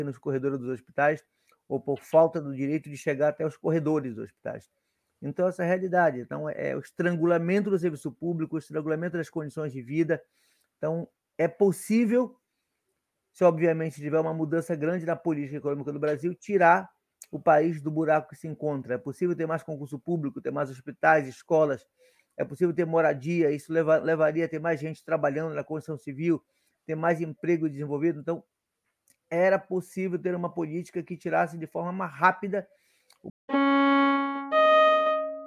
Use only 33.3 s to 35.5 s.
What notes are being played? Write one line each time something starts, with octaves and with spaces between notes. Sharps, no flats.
C#4
D#5